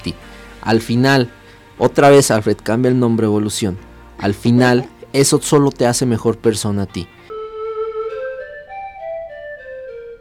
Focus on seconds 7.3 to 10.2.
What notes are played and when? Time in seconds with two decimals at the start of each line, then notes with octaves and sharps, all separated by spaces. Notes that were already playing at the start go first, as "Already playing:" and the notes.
Already playing: A4
8.09 C5
8.39 D5
8.68 G5
8.99 E5
9.28 D5
9.58 C5
9.87 A#4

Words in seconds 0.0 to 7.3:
ti. Al final, otra vez Alfred, cambia el nombre evolución. Al final, eso solo te hace mejor persona a ti.